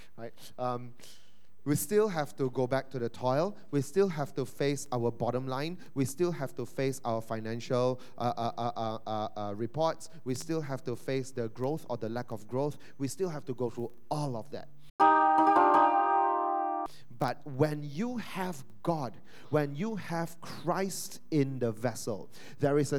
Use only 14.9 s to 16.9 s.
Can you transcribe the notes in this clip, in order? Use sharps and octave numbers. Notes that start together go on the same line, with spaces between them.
D#4 G4
D#4
G4
D4 F4
D#4 G4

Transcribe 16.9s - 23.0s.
But when you have God, when you have Christ in the vessel, there is a